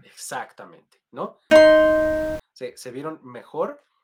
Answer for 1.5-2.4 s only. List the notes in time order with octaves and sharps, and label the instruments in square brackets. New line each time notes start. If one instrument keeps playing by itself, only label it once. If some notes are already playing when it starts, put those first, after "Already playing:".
[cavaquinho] D#4 C6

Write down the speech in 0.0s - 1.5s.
exactamente, ¿no?